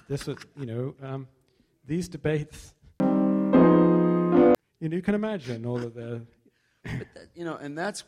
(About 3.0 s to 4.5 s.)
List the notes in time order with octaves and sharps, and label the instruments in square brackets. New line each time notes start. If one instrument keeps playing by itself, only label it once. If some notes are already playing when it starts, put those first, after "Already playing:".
Already playing: [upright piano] D#3 G3 C4
F3 B3 D#4 G#4 C5
B3 D4 F4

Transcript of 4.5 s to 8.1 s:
You know, you can imagine all of the. that, you know, and that's